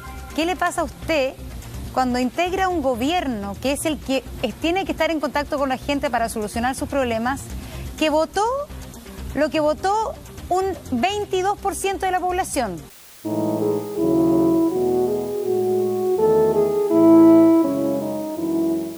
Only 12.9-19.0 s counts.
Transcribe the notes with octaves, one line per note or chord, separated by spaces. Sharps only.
A2 E3 G#3 D#4
G#4
D#2 C#3 F#3 E4
E2 B2 A3 F#4
G#4
A2 G#3 F#4
E2 D#3 A3 A4
G#4
A2 E3 A3 E4
F#2 C#3 G#3 C#4
D#4
F#2 E3 G#3 E4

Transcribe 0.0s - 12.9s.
¿qué le pasa a usted cuando integra un gobierno que es el que tiene que estar en contacto con la gente para solucionar sus problemas, que votó lo que votó un 22% de la población.